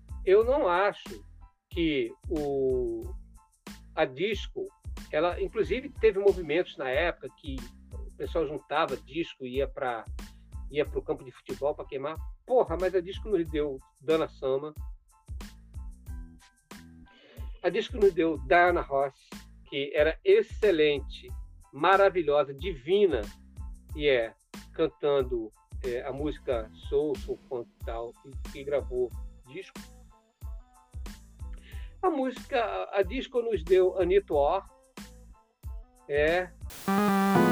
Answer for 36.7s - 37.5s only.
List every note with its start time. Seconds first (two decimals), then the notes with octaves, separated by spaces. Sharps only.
36.88 G3
36.98 G#3
37.08 G3
37.35 A2 F3 G#3 B3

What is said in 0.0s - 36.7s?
eu não acho que o, a disco, ela inclusive teve movimentos na época que o pessoal juntava disco e ia para ia o campo de futebol para queimar. Porra, mas a disco nos deu Dana Sama. A disco nos deu Diana Ross, que era excelente, maravilhosa, divina, e é cantando é, a música Soul, Soul Funk tal, e gravou disco. A música, a, disco nos deu Anita Orr, é,